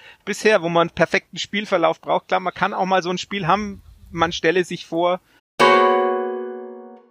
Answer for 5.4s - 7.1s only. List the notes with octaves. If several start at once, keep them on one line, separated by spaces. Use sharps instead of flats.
A#3 B3 F#4 G#4 C5 C#5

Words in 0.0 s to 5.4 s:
bisher, wo man perfekten Spielverlauf braucht. Klar, man kann auch mal so ein Spiel haben, man stelle sich vor,